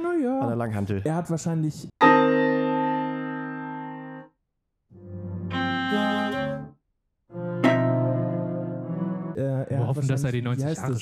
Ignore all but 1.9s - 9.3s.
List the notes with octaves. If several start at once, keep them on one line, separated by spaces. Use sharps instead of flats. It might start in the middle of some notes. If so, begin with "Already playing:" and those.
D#3 C4 A#4 A5 D#6 A#6
F#1 G2 F3
C4
G#3
D2 C#5
B2 D3 F3
C4 D#4 E5
E3 F#3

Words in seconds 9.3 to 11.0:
Äh, er Wir hat hoffen, dass er die wahrscheinlich- 90 wie heißt Jahre das?